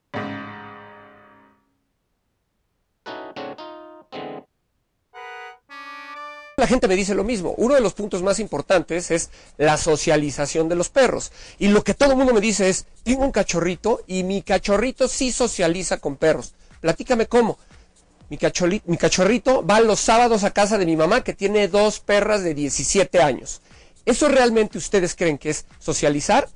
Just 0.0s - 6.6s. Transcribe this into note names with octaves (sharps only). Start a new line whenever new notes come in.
A1 G#2 C#3
C#4 D#4 E4 F#4 A4 B4
A2 C#3 F#3 C4 D4 F#4
D#4 F4
D3 E3 G#3 B3 C4
G#4 A#4 B4 F#5
C#4 D4 A5 D6
D5